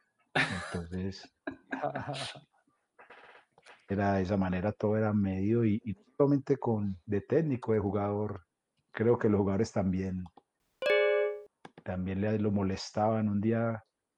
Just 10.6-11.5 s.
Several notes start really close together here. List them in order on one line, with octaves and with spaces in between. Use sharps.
C5 D5 G#4